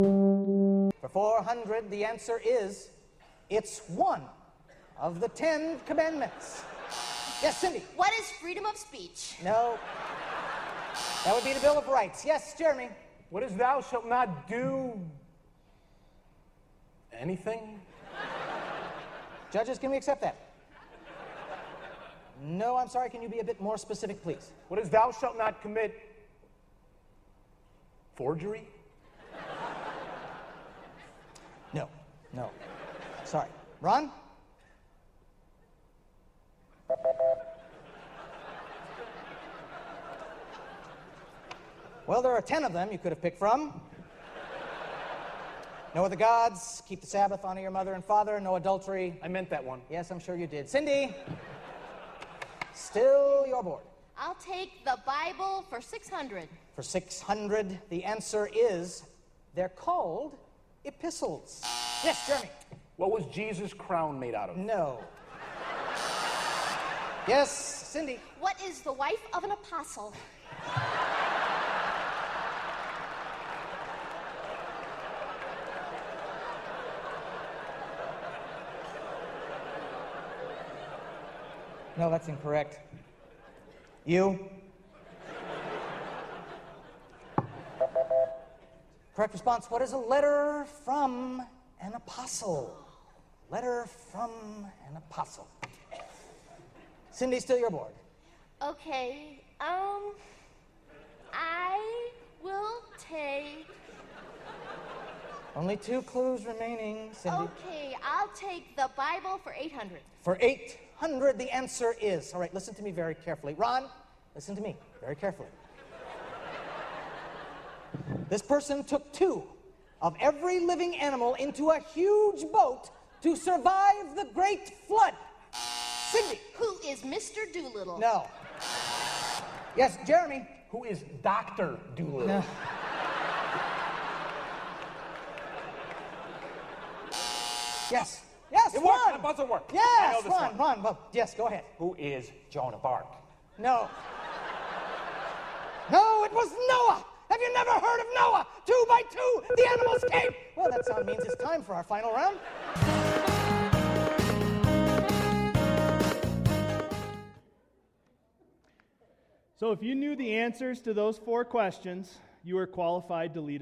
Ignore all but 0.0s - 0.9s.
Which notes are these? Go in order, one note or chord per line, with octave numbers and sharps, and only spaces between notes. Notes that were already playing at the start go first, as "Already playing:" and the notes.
Already playing: G3
G3